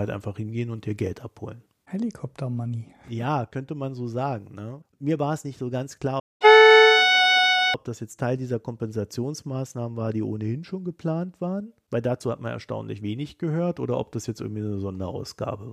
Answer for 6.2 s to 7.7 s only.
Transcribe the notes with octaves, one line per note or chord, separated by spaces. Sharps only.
A4 F#5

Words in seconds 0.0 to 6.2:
halt einfach hingehen und dir Geld abholen. Helikopter-Money. Ja, könnte man so sagen. Ne? Mir war es nicht so ganz klar,